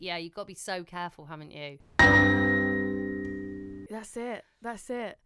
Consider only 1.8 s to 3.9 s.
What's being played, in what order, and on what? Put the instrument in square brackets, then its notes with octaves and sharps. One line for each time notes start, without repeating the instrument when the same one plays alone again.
[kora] G2 C4 [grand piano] A#6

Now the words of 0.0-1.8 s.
Yeah, you've got to be so careful, haven't you?